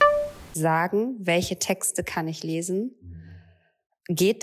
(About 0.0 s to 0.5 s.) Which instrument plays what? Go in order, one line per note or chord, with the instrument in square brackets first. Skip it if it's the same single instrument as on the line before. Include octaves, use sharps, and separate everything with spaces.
[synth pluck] D5